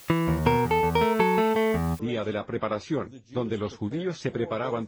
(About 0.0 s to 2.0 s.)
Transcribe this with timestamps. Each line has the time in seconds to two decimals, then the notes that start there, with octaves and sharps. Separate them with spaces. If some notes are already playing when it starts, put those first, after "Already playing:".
0.10 E3
0.28 D#2
0.46 B2 A#4
0.65 E2
0.71 A4
0.83 E2
0.95 A#4
1.01 A3
1.20 F#3 A4
1.38 A3
1.56 A3
1.74 E2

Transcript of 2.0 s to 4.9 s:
día de la preparación, donde los judíos se preparaban